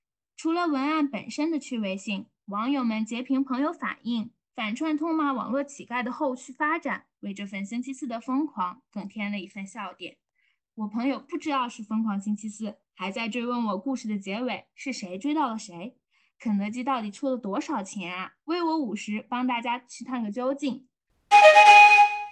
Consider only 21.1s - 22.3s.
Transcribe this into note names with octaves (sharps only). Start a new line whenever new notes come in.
G#5
D#5
G#5
G#5